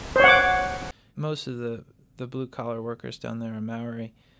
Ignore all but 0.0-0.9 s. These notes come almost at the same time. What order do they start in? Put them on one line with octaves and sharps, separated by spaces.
C5 C#5 F#5 D6